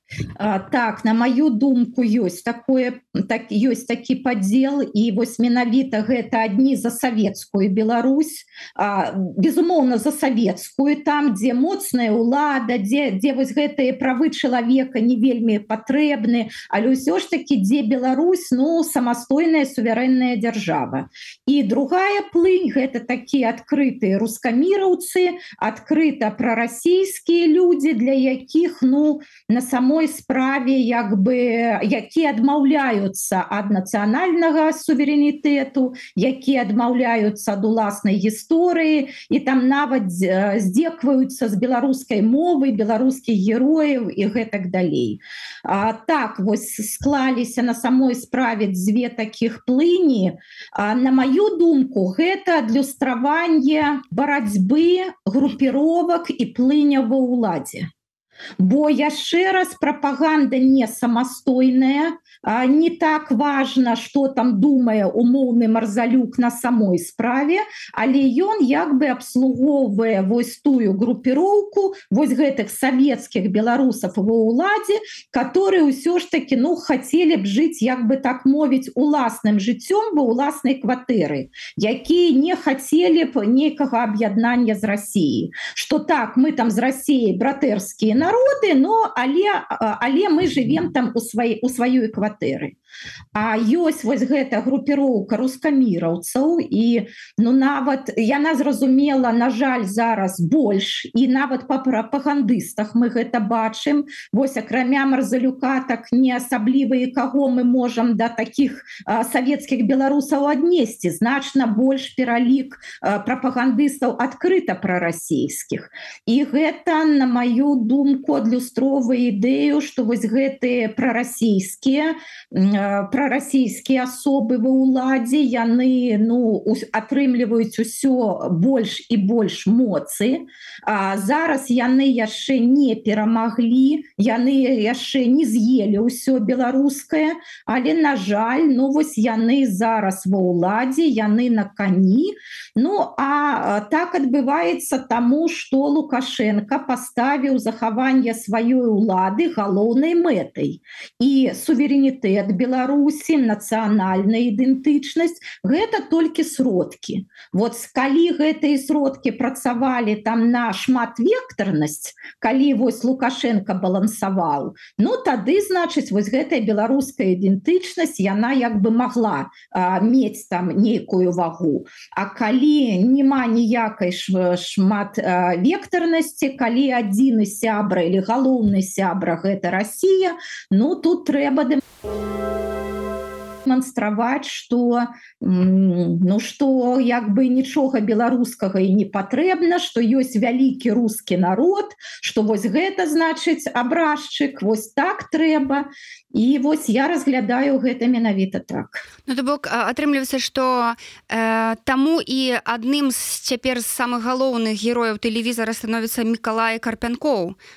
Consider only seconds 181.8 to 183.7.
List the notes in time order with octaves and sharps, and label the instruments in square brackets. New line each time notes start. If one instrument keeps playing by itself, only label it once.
[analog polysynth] C#2 G4 A4 [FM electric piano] G#3 [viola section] C5 E5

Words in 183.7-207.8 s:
дэманстраваць что ну что як бы нічога беларускага і не патрэбна что ёсць вялікі русский народ что вось гэта значыць абразчык вось так трэба. І вось я разглядаю гэта менавіта так. Ну то бок атрымліваецца что э, таму і адным з цяпер з самых галоўных герояў тэлевізара становіцца Миколай карпянкоў.